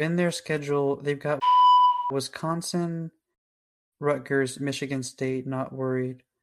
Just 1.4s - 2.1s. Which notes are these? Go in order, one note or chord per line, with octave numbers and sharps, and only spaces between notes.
B5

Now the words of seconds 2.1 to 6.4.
Wisconsin, Rutgers, Michigan State, not worried,